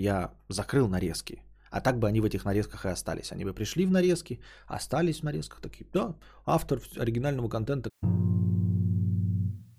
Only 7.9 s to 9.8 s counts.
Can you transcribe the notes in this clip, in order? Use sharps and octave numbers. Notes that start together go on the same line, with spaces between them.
G2 A#2 F3